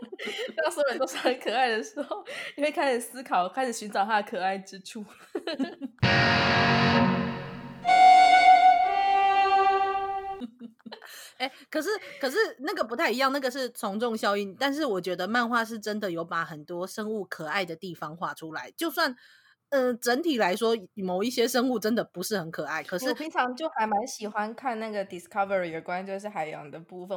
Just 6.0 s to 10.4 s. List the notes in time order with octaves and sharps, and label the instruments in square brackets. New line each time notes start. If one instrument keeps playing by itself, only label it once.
[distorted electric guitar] F#3 A#3
[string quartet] F5 F#5
G4